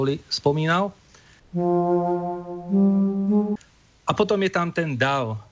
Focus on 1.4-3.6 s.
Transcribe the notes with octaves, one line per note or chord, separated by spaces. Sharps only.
F3
G3
G#3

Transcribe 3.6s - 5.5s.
A potom je tam ten DAO.